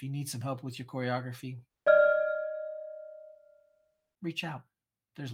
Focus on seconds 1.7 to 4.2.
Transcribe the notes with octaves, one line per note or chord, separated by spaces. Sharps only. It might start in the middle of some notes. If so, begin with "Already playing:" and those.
D5 D#5 F6